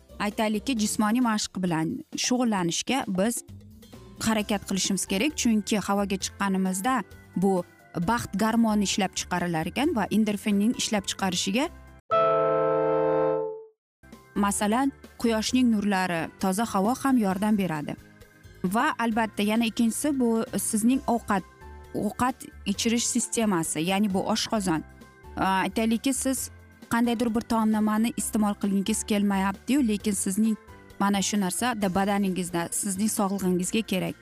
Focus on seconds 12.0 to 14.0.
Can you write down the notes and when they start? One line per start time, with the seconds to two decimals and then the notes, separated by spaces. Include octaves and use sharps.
12.11 D#3 A4 C5 E5 E6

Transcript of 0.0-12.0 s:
aytaylikki jismoniy mashq bilan shug'ullanishga biz harakat qilishimiz kerak chunki havoga chiqqanimizda bu baxt garmoni ishlab chiqarilar ekan va endorfinning ishlab chiqarishiga